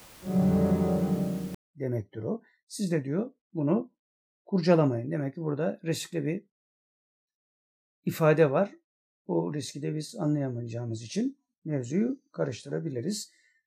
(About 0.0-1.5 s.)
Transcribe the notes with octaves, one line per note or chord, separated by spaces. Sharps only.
F2 D3 D#3 F#3 G3